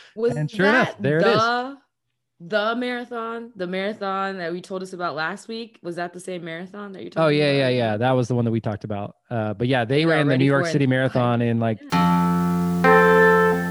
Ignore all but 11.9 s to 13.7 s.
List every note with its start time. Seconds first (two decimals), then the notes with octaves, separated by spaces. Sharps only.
11.92 F2
12.84 C4 A4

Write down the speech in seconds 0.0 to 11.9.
Was and sure enough, there the- it is the marathon, the marathon that we told us about last week, was that the same marathon that you talking Oh yeah, about? yeah, yeah. That was the one that we talked about. Uh, but yeah, they You're ran the New York City Marathon in like yeah.